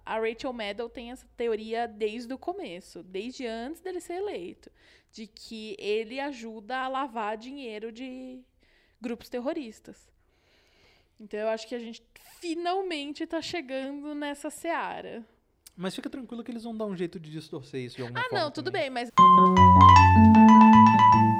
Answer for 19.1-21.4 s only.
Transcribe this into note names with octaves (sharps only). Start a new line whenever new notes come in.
F#3 C6
F#3
F#2 B5
F#2 C6
B5
F#2 A5
A3
A3 A5
B5
A3
A5
A2 B5
A5
G3
B5
A2 A5